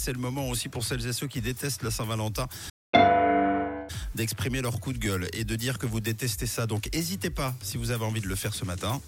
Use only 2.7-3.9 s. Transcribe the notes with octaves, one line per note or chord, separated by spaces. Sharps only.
D2 G2 D3 B4 F5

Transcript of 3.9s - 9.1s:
d'exprimer leur coup de gueule et de dire que vous détestez ça. Donc n'hésitez pas si vous avez envie de le faire ce matin.